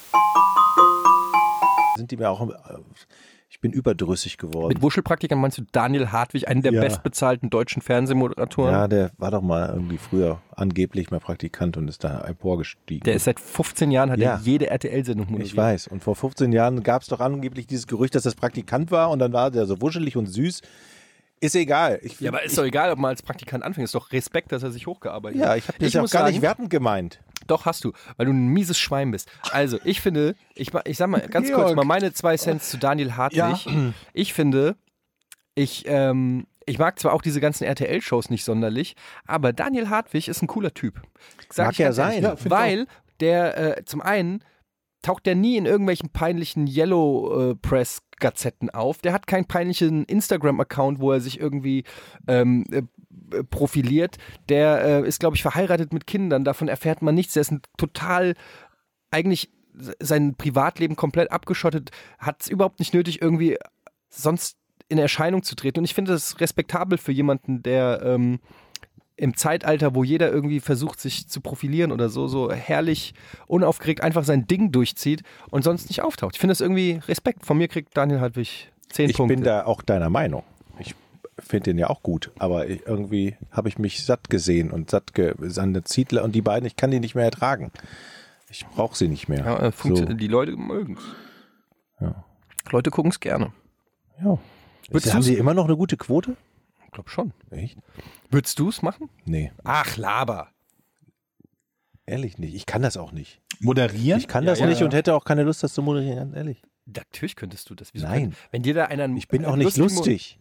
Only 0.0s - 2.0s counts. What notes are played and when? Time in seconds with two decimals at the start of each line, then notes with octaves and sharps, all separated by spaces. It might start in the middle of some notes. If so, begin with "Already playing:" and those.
0.14 G#5 C6
0.35 B5 D6
0.56 C6 D#6
0.77 F4 C5 C6 D#6
1.05 B5 D6
1.34 G#5 C6
1.62 G5 B5
1.78 G#5